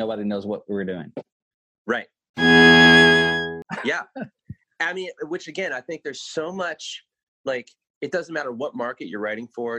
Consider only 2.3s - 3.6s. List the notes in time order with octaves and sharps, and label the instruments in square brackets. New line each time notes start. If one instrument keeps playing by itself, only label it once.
[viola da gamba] E2 B3 G#4 [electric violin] G#6